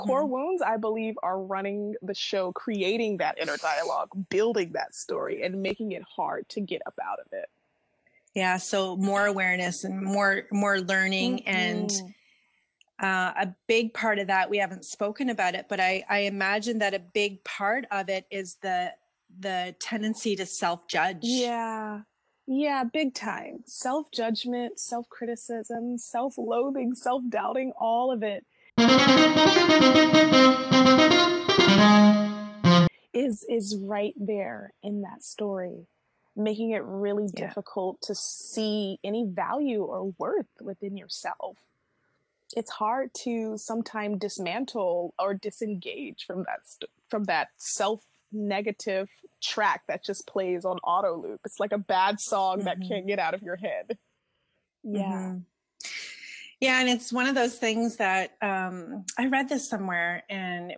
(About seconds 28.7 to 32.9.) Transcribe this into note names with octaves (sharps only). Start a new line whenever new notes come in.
A#3
C4
C#4
C4
D#4
D#4
G4
F4
D#4
C4
D#4
D#4
C4
C4
C4
D#4
F4
G4
F4
G3
G#3
F3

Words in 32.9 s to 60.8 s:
is is right there in that story, making it really yeah. difficult to see any value or worth within yourself. It's hard to sometimes dismantle or disengage from that st- from that self negative track that just plays on auto loop. It's like a bad song mm-hmm. that can't get out of your head. Yeah. Mm-hmm. Yeah, and it's one of those things that um, I read this somewhere, and it